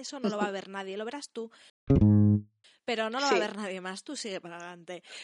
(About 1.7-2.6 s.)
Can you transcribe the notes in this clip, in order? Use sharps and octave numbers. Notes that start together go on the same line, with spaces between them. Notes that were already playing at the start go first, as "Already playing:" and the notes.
C#3
F2
G#2